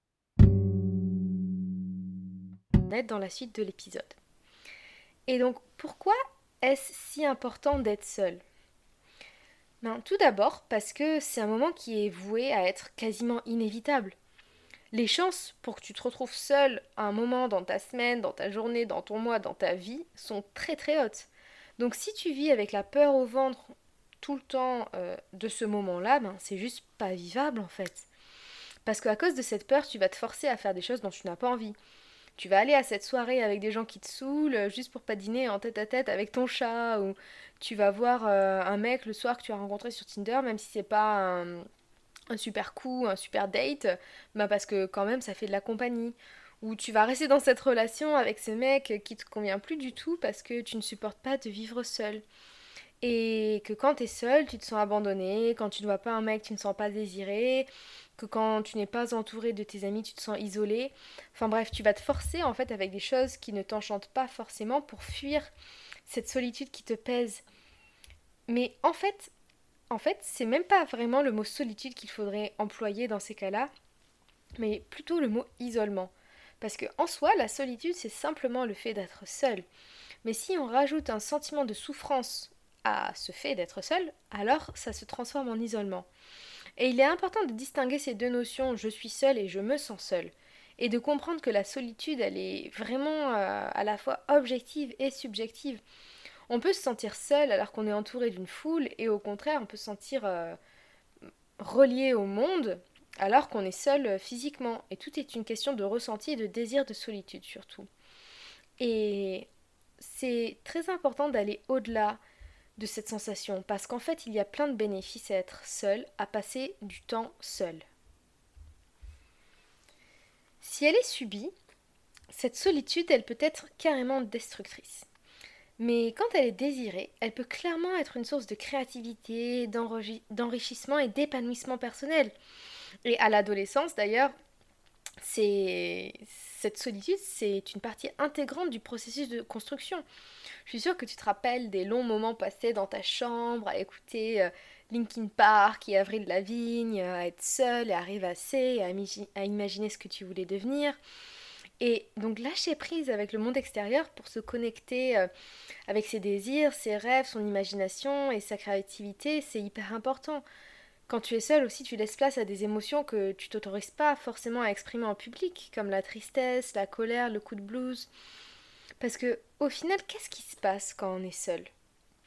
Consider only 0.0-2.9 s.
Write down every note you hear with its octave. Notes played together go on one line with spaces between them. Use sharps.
G2 F#3
F#3